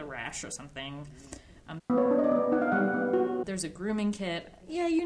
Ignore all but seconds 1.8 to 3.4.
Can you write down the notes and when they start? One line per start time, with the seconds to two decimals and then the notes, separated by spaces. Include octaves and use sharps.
1.90 B3
1.98 C#5
2.11 D4
2.19 D#5
2.24 D5
2.31 B3
2.52 D#4 F#5
2.62 F5
2.72 G3 F#5
2.94 B3
3.13 F#4